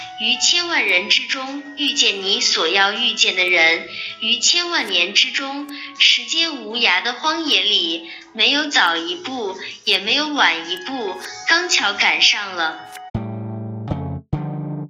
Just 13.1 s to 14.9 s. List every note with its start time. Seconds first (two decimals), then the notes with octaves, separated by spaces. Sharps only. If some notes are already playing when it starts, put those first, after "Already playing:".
13.14 A2 G3
13.90 F2 C#3 A3
14.33 D3 D#3 F3 G3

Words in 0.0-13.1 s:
于千万人之中遇见你所要遇见的人，于千万年之中，时间无涯的荒野里，没有早一步，也没有晚一步，刚巧赶上了。